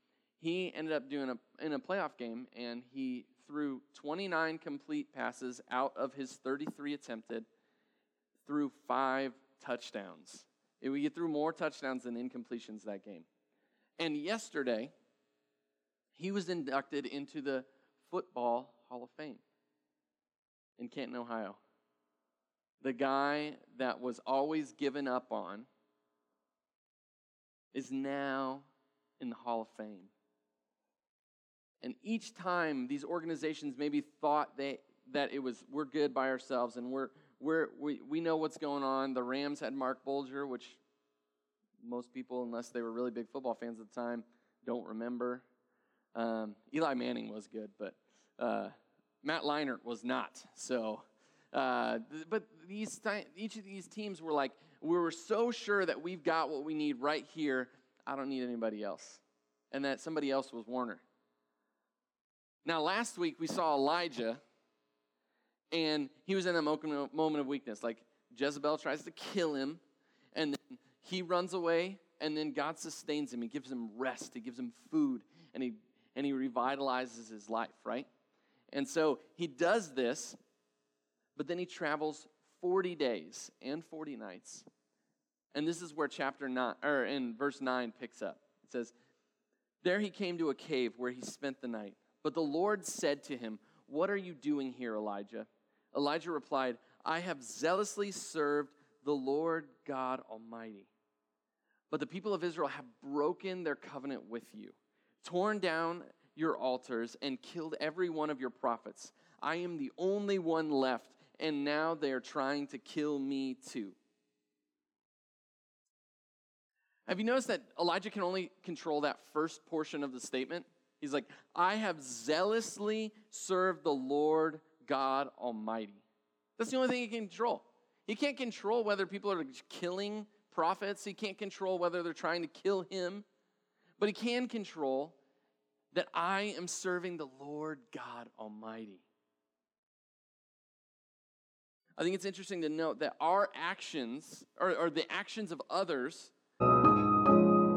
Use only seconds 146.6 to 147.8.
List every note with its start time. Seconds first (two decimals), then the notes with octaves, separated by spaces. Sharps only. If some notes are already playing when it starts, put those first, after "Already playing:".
Already playing: C#2 B2 F#3 D#6 E6
146.83 G#2 D#6
147.26 F3 G#3 C#4 D#6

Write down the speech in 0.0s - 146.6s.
He ended up doing a in a playoff game, and he threw 29 complete passes out of his 33 attempted, threw five touchdowns. We get through more touchdowns than incompletions that game. And yesterday, he was inducted into the Football Hall of Fame in Canton, Ohio the guy that was always given up on, is now in the Hall of Fame. And each time these organizations maybe thought they, that it was, we're good by ourselves and we're, we're, we, we know what's going on. The Rams had Marc Bulger, which most people, unless they were really big football fans at the time, don't remember. Um, Eli Manning was good, but uh, Matt Leinart was not. So uh, but these each of these teams were like, we were so sure that we've got what we need right here. I don't need anybody else, and that somebody else was Warner. Now, last week we saw Elijah, and he was in a moment of weakness. Like Jezebel tries to kill him, and then he runs away, and then God sustains him. He gives him rest. He gives him food, and he and he revitalizes his life. Right, and so he does this but then he travels 40 days and 40 nights. And this is where chapter 9, or in verse 9 picks up. It says, There he came to a cave where he spent the night. But the Lord said to him, What are you doing here, Elijah? Elijah replied, I have zealously served the Lord God Almighty. But the people of Israel have broken their covenant with you, torn down your altars, and killed every one of your prophets. I am the only one left and now they are trying to kill me too. Have you noticed that Elijah can only control that first portion of the statement? He's like, I have zealously served the Lord God Almighty. That's the only thing he can control. He can't control whether people are killing prophets, he can't control whether they're trying to kill him, but he can control that I am serving the Lord God Almighty. I think it's interesting to note that our actions, or, or the actions of others,